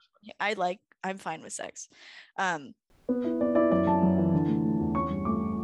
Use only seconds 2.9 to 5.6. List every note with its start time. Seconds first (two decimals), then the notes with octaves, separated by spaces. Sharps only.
3.09 B3
3.24 E4
3.41 B3 D5
3.55 E4 D5
3.71 F#2 D5
3.86 F#2 A5
4.03 F#2
4.18 E3
4.33 D3
4.48 A3
4.64 A3
4.80 E2
4.95 C#4 C#6
5.10 G2
5.25 A3 D6